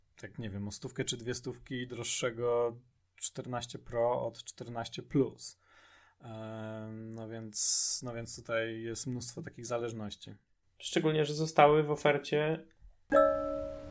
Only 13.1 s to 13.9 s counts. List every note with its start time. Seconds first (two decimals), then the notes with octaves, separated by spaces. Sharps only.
13.12 D4 C#5 D#5 E6